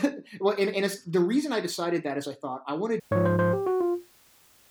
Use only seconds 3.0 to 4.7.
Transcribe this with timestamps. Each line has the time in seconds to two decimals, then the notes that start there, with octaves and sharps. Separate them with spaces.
3.11 G#2 F3 C#5
3.26 C5
3.39 C5
3.53 G4
3.66 F#4
3.81 F4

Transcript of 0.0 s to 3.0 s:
well and, and it's, the reason i decided that is i thought i want to